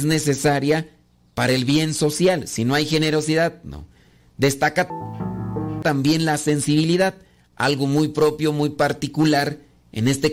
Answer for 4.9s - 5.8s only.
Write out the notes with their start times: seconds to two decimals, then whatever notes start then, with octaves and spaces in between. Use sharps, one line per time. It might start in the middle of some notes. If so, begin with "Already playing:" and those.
Already playing: E3 A5
5.01 A2
5.20 B1
5.38 A2
5.56 D#3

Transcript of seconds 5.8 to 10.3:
también la sensibilidad, algo muy propio, muy particular, en este